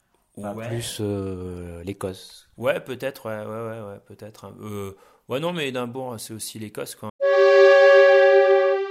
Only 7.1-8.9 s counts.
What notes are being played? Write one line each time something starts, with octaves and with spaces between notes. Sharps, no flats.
G4 C#5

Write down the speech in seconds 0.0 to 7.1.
Enfin, ouais. Plus euh, l'Écosse. Ouais, peut-être, ouais, ouais, ouais, ouais peut-être. Euh, ouais, non, mais Édimbourg, c'est aussi l'Écosse, quoi.